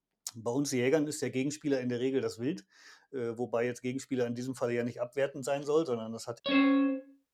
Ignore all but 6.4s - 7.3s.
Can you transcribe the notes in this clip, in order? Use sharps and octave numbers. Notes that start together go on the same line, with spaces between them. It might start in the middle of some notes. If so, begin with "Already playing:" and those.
C#4 C5 C#5